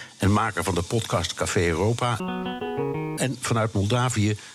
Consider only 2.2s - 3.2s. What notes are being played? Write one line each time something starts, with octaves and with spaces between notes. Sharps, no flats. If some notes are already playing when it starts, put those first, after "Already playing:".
Already playing: F#3 F#4
B3
B3
B3 G#4
C#3 A#4
D#3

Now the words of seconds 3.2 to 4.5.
En vanuit Moldavië,